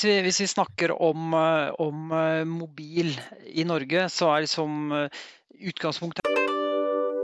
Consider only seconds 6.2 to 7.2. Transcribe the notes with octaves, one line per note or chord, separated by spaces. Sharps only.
D4 G4 B4 D5
C5
D5